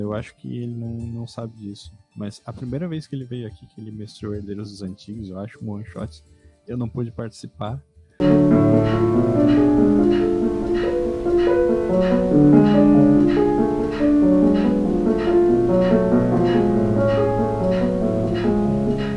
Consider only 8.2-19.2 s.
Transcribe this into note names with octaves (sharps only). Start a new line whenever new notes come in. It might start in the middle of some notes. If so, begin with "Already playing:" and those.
Already playing: D3 F#3
A3
A2
A3
F4
B2
D4
G#4
G#3
F4
A4
A3
F4
B4
A3
F4
B4
A3
F#3
B3
D3
G#3
D4
C#3
F4
G#4
A3
A3
D4
F#3
G#3
B3
F3
A3
F4
B2
F#3
A3
B2
F3
G#3
A2
C#4
G#4
A3
F#3
B3
A2
F3
G#3
C#3
G#3